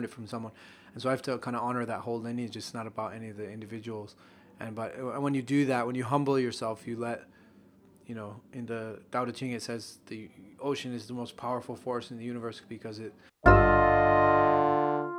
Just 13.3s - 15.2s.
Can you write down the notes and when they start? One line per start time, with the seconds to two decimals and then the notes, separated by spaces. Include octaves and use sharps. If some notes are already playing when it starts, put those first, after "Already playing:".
13.46 G#1 G2 D3 F4 D#5 E6